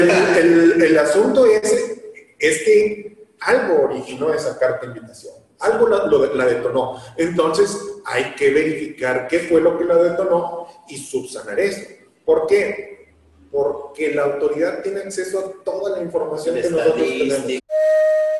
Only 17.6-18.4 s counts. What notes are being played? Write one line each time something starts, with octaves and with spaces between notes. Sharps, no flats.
D#5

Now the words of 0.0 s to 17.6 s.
El, el- el asunto es, es que algo originó esa carta de invitación. Algo la, lo- la detonó. Entonces hay que verificar qué fue lo que la detonó y subsanar eso. ¿Por qué? Porque la autoridad tiene acceso a toda la información El que nosotros tenemos.